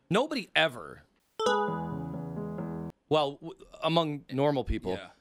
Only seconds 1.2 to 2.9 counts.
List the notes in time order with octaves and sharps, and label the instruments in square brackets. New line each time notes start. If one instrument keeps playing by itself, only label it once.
[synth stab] A4
[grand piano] G#3 [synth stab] G#4 B4
[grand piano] E2
C#3
E2
G#3
E2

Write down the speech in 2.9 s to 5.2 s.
Well, w- among normal people, Yeah.